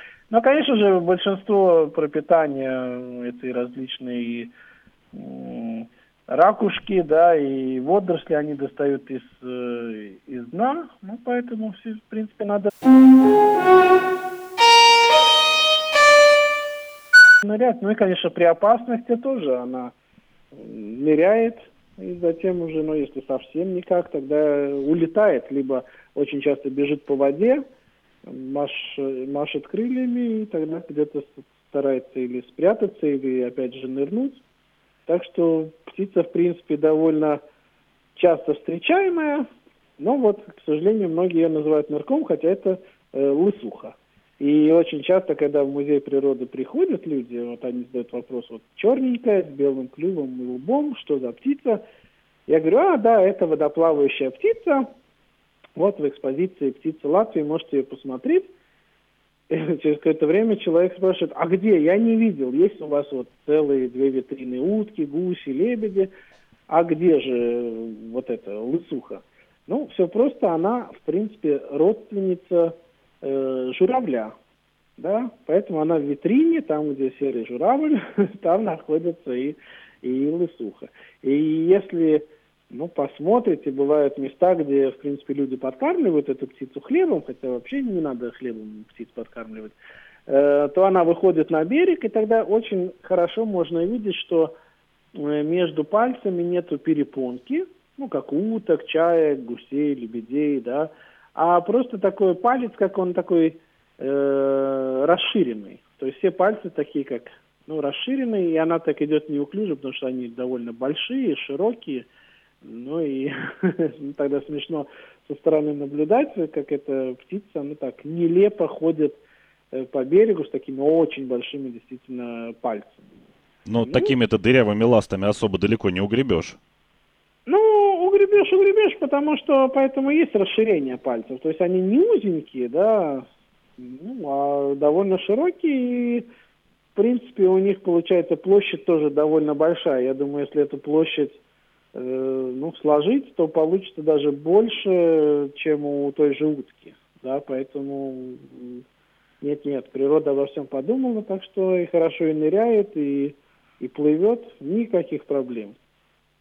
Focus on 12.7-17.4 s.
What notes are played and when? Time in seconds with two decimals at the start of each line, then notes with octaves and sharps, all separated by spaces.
12.83 C4
13.22 G#4
13.58 F#4
14.59 A#4
15.12 D#5
15.93 D5
17.13 F#6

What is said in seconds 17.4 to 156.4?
нырять. Ну и, конечно, при опасности тоже она ныряет, и затем уже, ну, если совсем никак, тогда улетает, либо очень часто бежит по воде, маш, машет крыльями, и тогда где-то старается или спрятаться, или, опять же, нырнуть. Так что птица, в принципе, довольно часто встречаемая, но вот, к сожалению, многие ее называют нырком, хотя это э, лысуха. И очень часто, когда в музей природы приходят люди, вот они задают вопрос, вот черненькая, с белым клювом и лбом, что за птица? Я говорю, а, да, это водоплавающая птица. Вот в экспозиции птицы Латвии, можете ее посмотреть. через какое-то время человек спрашивает, а где? Я не видел. Есть у вас вот целые две витрины утки, гуси, лебеди. А где же вот эта лысуха? Ну, все просто, она, в принципе, родственница э, журавля. Да? Поэтому она в витрине, там, где серый журавль, там находится и, и лысуха. И если ну, посмотрите, бывают места, где, в принципе, люди подкармливают эту птицу хлебом, хотя вообще не надо хлебом птиц подкармливать, э, то она выходит на берег, и тогда очень хорошо можно видеть, что э, между пальцами нету перепонки, ну, как уток, чаек, гусей, лебедей, да, а просто такой палец, как он такой э, расширенный. То есть все пальцы такие, как, ну, расширенные, и она так идет неуклюже, потому что они довольно большие, широкие, ну и ну, тогда смешно со стороны наблюдать, как эта птица, ну так, нелепо ходит э, по берегу с такими очень большими действительно пальцами. Но ну, такими-то дырявыми ластами особо далеко не угребешь. Ну, угребешь, угребешь, потому что поэтому есть расширение пальцев. То есть они не узенькие, да, ну, а довольно широкие. И, в принципе, у них получается площадь тоже довольно большая. Я думаю, если эту площадь ну, сложить, то получится даже больше, чем у той же утки. Да, поэтому нет-нет, природа обо всем подумала, так что и хорошо и ныряет, и, и плывет, никаких проблем.